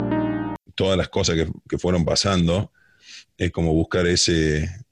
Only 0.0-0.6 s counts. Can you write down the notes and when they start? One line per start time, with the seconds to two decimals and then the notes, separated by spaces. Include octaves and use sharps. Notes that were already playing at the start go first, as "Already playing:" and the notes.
Already playing: A#1 A#2 G3 D4
0.11 D#4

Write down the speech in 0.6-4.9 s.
todas las cosas que, fueron pasando, es como buscar ese,